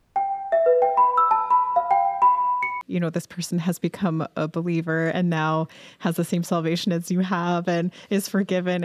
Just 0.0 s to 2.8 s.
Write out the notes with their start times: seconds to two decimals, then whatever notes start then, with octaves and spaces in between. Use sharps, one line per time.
0.16 G5
0.52 E5
0.66 B4
0.82 G5
0.97 B5
1.17 E6
1.31 A5
1.51 B5
1.76 F5
1.91 G5
2.22 B5
2.63 C#7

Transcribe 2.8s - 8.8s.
you know, this person has become a believer and now has the same salvation as you have and is forgiven?